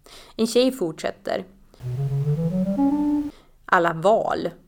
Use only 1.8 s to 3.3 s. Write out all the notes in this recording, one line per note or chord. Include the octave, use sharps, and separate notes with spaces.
B2
C#3
C#3
D3
E3
F#3
G3
C#4
D4